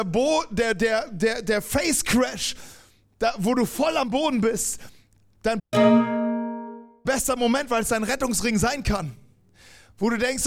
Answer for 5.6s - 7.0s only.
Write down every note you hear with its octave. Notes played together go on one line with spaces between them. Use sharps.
A#3 G#4 D#5